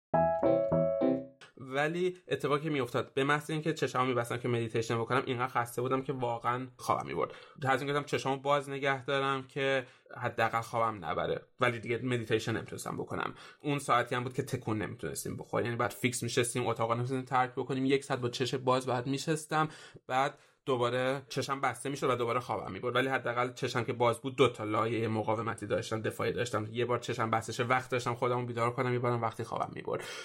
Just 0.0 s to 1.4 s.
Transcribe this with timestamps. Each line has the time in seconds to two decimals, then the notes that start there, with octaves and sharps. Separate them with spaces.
0.14 E2 E5 G#5
0.43 C3 E3 C4 C#5 E5
0.72 E2 C#5 E5
1.01 C3 E3 C4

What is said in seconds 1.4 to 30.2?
ولی اتفاقی میافتاد. به محض اینکه چشامو میبستم که مدیتیشن بکنم اینقدر خسته بودم که واقعا خوابم می‌برد. تصمیم گرفتم چشامو باز نگه دارم که حداقل خوابم نبره. ولی دیگه مدیتیشن نمی‌تونستم بکنم. اون ساعتی هم بود که تکون نمی‌تونستیم بخوریم. یعنی باید فیکس میشستیم اتاق نمی‌تونستیم ترک بکنیم. یک ساعت با چش باز باید میشستم. بعد دوباره چشم بسته می‌شد و دوباره خوابم می‌برد. ولی حداقل چشم که باز بود دو تا لایه مقاومتی داشتم دفاعی داشتم. یه بار چشم بسته شه وقت داشتم خودمو بیدار کنم یه بارم وقتی خوابم می‌برد.